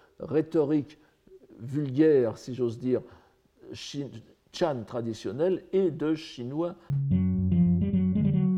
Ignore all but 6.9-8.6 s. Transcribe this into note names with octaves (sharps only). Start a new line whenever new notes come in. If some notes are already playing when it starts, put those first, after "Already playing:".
Already playing: C#3
F#2 F#3
F#2
F3
F#2
G3
F#2 F#3
G#3
D3 G3
F#3